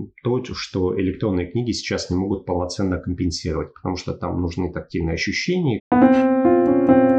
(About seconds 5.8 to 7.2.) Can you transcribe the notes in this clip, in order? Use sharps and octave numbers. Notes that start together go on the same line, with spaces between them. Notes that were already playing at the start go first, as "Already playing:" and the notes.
B3
C4
F4
C#4
C4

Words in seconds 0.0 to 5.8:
то, что электронные книги сейчас не могут полноценно компенсировать, потому что там нужны тактильные ощущения,